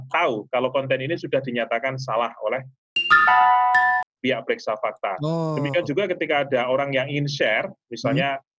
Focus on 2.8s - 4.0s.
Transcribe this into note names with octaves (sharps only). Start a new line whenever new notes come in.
F7
D#6 F6 A6
F#5 A5 B5
A6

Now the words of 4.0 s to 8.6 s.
pihak periksa fakta. Oh, Demikian juga ketika ada orang yang ingin share, misalnya